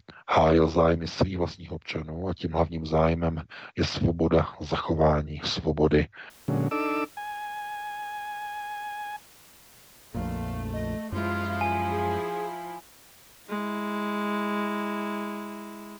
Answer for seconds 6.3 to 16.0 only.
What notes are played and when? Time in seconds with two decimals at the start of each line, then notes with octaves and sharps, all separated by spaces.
6.48 A#2 D3 F#3 G#3 C#4
6.71 D4 D#4 A4 D6 E6
7.17 G#5
10.14 A#1 F2 A#2 A3 F5
10.73 D#5
11.12 F#2 F3 G#3 E4 F4
11.61 G#5
11.90 G#4
13.49 G#3 E4